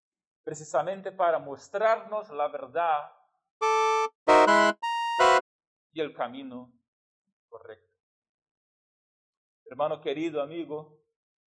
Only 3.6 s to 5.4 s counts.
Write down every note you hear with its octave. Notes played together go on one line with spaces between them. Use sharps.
A4 D6
D#4 F#4 A#4 C5 D#5 E5
G#3 E4 E5 B5 C6 F#6
A#5
F#4 B4 C5 E5 F5 F#6